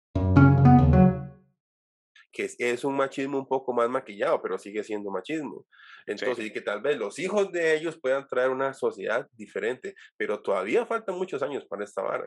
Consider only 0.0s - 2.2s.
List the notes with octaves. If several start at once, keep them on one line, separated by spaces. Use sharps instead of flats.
F#2
C#3 C#4
C#3
B3
D#2
F#3